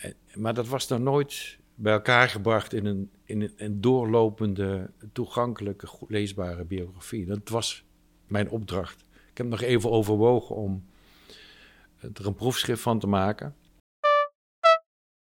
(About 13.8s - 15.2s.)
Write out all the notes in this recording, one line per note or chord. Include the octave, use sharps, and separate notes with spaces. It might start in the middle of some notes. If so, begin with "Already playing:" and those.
D5
E5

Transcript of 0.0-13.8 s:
maar dat was dan nooit bij elkaar gebracht in een, in een, doorlopende, toegankelijke, leesbare biografie. Dat was mijn opdracht. Ik heb nog even overwogen om er een proefschrift van te maken.